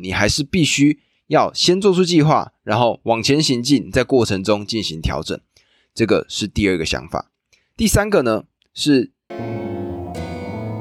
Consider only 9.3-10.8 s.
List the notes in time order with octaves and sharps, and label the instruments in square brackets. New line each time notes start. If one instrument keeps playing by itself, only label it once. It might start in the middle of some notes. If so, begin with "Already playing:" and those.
Already playing: [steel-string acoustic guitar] F3 A3 C#4
[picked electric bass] A#2
A2
G#2
G2
F2
F2
[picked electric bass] E2 [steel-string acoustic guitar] C3 D#3 F#3 B3
[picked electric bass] F2
G2
A2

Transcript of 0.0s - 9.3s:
你还是必须要先做出计划，然后往前行进，在过程中进行调整。这个是第二个想法，第三个呢是